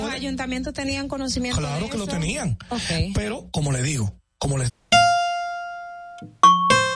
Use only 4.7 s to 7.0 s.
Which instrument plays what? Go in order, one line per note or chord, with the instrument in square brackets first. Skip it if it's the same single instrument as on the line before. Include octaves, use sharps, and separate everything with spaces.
[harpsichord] F5
[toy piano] C#6
[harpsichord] C5